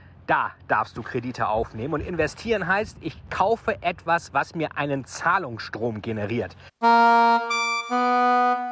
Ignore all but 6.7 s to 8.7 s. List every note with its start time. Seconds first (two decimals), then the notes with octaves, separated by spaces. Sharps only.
6.83 A#3
7.50 D6
7.91 B3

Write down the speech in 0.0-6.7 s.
da darfst du Kredite aufnehmen. Und investieren heißt, ich kaufe etwas, was mir einen Zahlungsstrom generiert.